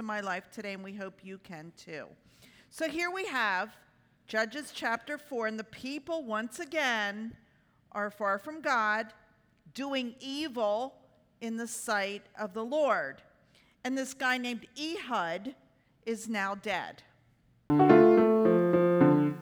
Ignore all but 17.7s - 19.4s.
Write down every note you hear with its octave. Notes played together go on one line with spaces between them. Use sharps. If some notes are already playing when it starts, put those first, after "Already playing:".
Already playing: D3
F#4
A3 F4
A3
F3
F3
D3